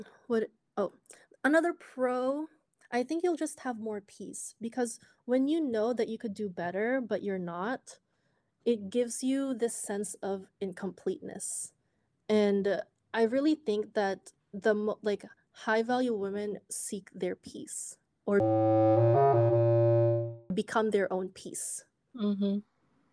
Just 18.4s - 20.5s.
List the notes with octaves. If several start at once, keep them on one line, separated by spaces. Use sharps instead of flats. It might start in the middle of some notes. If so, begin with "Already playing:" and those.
Already playing: A2
A#2
C#3
A#2
A#2